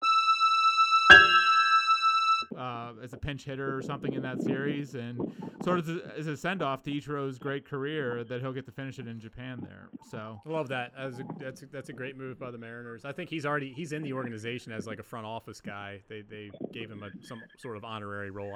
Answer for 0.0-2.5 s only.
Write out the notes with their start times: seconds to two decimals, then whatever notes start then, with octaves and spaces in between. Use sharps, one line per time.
0.03 E6
1.10 G6 G#6 F7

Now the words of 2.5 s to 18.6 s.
uh, as a pinch hitter or something in that series, and sort of as a send off to Ichiro's great career that he'll get to finish it in Japan there. So I love that. That's a, that's a, that's a great move by the Mariners. I think he's already he's in the organization as like a front office guy. They they gave him a, some sort of honorary role.